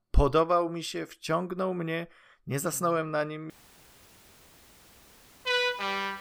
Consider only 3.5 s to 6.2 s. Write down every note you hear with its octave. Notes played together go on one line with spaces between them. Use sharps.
B4
G3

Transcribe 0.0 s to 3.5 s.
Podobał mi się, wciągnął mnie, nie zasnąłem na nim.